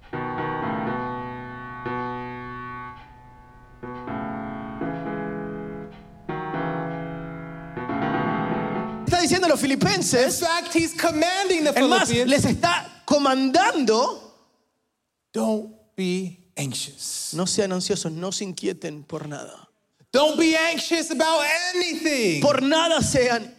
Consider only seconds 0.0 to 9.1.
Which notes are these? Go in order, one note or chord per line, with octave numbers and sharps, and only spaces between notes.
B2 D#3
B2 D#3
A2 C#3
B2
B2
B2
A2 C#3
C#3 E3
E3 G#3
D#3 F#3
C#3 E3
B2
A2 C#3
B2 D#3
B2 D#3
E3 G#3
F#3 A3
F#3 A3